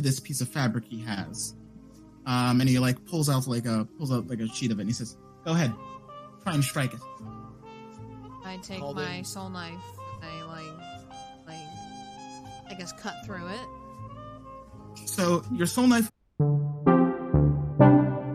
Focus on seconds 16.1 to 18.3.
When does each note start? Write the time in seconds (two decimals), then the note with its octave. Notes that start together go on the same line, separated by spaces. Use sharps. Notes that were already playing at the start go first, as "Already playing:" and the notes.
16.40 D3
16.86 F3 C4 G4
17.33 D2
17.79 C3 G3 D4